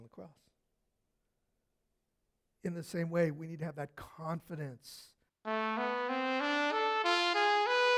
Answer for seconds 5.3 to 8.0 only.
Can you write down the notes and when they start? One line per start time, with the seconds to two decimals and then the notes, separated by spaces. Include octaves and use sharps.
5.46 A3
5.77 B3
6.09 C4
6.40 D4
6.72 A4
7.04 F4
7.34 G#4
7.67 B4